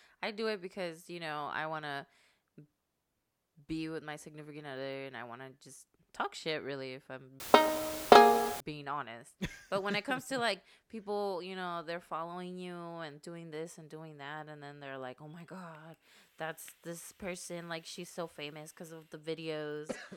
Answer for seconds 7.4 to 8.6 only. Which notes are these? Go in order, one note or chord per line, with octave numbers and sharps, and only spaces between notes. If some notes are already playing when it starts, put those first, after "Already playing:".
D#4
A#3 G#4